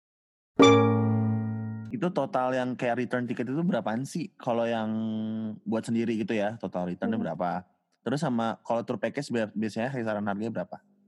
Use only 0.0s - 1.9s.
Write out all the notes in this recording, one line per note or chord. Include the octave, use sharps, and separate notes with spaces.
A2 C#4 A#4 D6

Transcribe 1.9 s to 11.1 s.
itu total yang kayak return tiket itu berapaan sih? Kalau yang buat sendiri gitu ya total returnnya hmm. berapa? Terus sama kalau tour package biasanya kisaran harganya berapa?